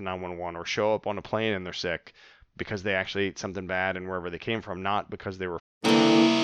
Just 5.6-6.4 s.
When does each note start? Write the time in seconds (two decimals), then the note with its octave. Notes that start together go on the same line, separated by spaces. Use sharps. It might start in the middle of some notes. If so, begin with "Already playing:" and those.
5.85 D3 E3 A#3 C4 E4 A#4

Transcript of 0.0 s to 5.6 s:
911 or show up on a plane and they're sick because they actually ate something bad and wherever they came from, not because they were